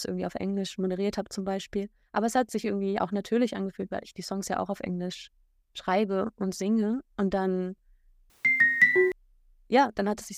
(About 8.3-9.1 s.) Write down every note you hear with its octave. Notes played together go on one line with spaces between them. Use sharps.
C7
A#6
B6
F#4